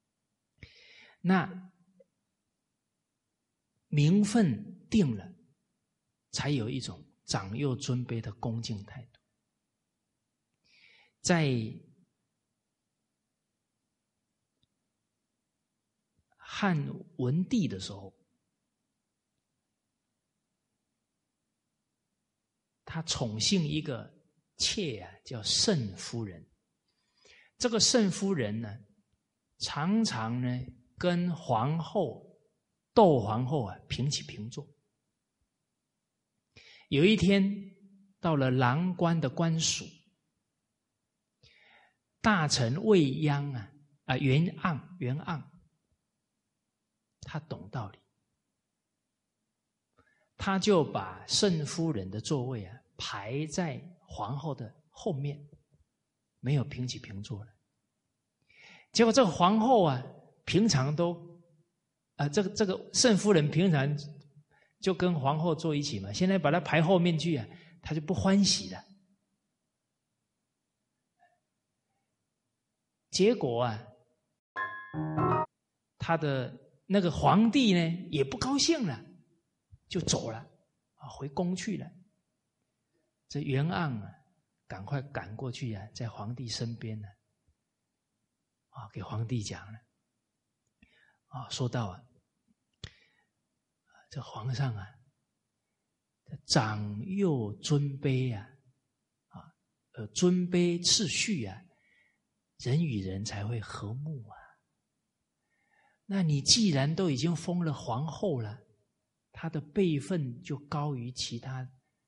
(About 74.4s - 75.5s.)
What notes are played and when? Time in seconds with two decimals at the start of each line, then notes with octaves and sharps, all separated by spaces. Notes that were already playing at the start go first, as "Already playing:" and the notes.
74.56 C6 G#6 A6
74.94 D#2
75.17 E1 A#1 F3 F#4 C6 E6
75.31 D#5 A#5 D#6